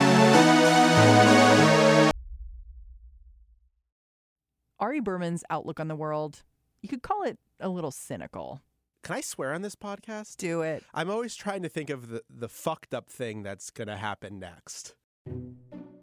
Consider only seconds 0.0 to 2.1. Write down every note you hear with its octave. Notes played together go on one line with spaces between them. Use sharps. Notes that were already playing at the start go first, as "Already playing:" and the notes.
Already playing: C#3 F#3 A3 A5
E3 B3 D#4 F#5
F#5
A2 G#3 B3 D#4
C#5
D#3 A3 D#4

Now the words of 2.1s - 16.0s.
Ari Berman's outlook on the world, you could call it a little cynical. Can I swear on this podcast? Do it. I'm always trying to think of the, the fucked up thing that's going to happen next.